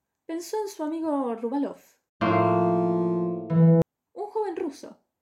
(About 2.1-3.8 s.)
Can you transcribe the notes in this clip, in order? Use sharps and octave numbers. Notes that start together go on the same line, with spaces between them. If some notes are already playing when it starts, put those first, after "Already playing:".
A2 F3 A#3 C5
E3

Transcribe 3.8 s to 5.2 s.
un joven ruso,